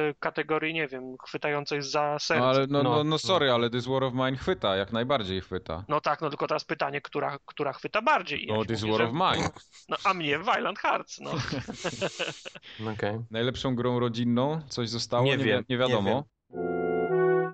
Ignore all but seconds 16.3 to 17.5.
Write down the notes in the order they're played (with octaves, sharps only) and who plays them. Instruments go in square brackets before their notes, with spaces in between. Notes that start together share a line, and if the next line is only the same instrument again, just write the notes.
[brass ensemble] F2 B2 F4 F#4 A4 F5
E3 F#4